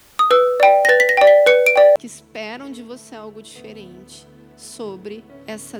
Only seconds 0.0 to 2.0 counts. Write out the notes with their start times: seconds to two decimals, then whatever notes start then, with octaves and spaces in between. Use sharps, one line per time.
0.19 D#6
0.31 B4 E6
0.60 D5 G5
0.85 A#6
0.89 B4 A6
1.00 B6
1.09 A#6
1.17 D5 G5
1.27 B6
1.46 B4 C#7
1.66 D7
1.76 D5 G5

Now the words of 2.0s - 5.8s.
que esperam de você algo diferente sobre essa